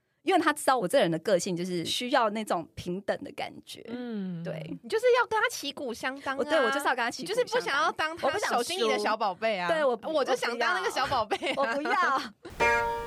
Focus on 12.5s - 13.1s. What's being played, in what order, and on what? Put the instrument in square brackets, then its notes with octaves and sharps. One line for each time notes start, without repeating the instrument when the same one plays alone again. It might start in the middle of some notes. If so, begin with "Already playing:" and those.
[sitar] A#3 [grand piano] A#4 D5